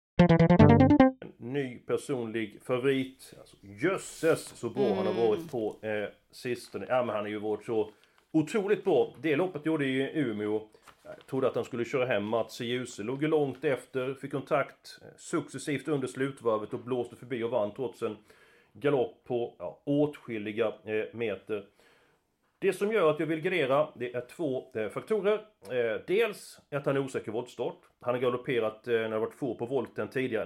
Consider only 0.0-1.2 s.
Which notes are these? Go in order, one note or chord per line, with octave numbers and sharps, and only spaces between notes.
F3
E3
E3
F3
G2 D3 A3
A#3
C4
D4
C4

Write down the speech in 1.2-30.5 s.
en ny personlig favorit. Alltså, jösses så bra han har varit på eh, sistone. Ja men han har ju varit så otroligt bra. Det loppet gjorde i Umeå. Jag trodde att han skulle köra hem Mats i Djuse. Låg ju långt efter. Fick kontakt eh, successivt under slutvarvet och blåste förbi och vann trots en galopp på ja, åtskilliga eh, meter. Det som gör att jag vill gardera, det är två eh, faktorer. Eh, dels att han är osäker voltstart. Han har galopperat eh, när det varit få på volten tidigare.